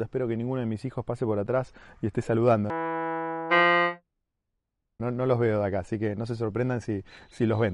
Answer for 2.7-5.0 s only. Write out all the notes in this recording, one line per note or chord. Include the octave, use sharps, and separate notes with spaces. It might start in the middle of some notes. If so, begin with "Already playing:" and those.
Already playing: E3
F3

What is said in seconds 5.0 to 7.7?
No, los veo de acá, así que no se sorprendan si, si los ven.